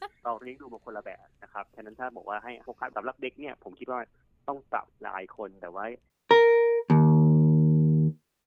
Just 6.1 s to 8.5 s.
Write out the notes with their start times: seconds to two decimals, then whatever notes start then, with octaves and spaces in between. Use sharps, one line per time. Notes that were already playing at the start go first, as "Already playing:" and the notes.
6.31 A#4
6.90 D#2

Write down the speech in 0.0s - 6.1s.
เราเลี้ยงดูมาคนละแบบนะครับฉะนั้นถ้าบอกว่าให้โฟกัสสำหรับเด็กเนี่ย ผมคิดว่าต้องปรับหลายคนแต่ว่า